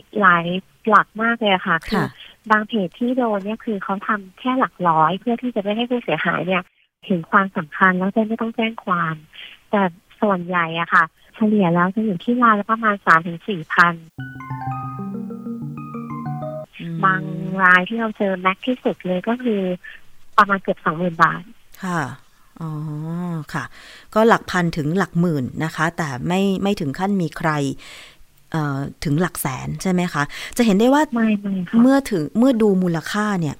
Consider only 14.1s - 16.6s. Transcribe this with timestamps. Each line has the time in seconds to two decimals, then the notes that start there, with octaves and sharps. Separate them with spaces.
14.18 C3 F#6
14.35 C3 C6
14.50 C3 A5
14.61 G5
14.67 C3 D#6
14.83 C3
14.99 G3
15.14 A#3
15.30 A#3
15.46 A#3
15.62 D3
15.77 D3 D#6
15.94 A#3 D6
16.10 D3 C6
16.26 D3 F#5
16.41 D3 D#5